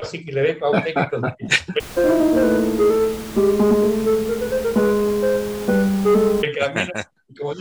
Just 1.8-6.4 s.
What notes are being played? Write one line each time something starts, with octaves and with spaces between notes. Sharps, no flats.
F4 C5
D#4
E4
D#4
A#3
C5
A3 B4
G#4
A4
G#3 G4
G#3
G#3
A3
A4
A#4
B4
C5
A#4
G#3 B4
C5
G3 B4
G#4
G#3 A4